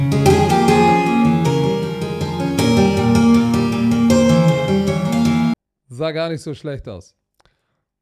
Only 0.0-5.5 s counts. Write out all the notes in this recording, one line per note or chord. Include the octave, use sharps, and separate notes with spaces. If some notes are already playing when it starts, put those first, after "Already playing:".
Already playing: C#3
G#3
G4
F3 G#4
A#3 G4
F3 G#4
C#4
A#3
E3
C#3 A#4
G3
F3
G#3
F3
C#4
A#2 A#4
G3
A#2
A#3
A#2
G3
A#2
A#3
A#3 C5
E3
C#3
G3
E3 C#5
A#3
F5
E3